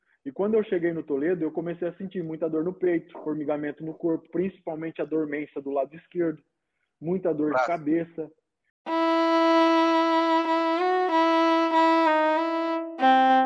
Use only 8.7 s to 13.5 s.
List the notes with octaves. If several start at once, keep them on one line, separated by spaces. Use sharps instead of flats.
E4
E4
F#4
E4
E4
D#4
E4
C4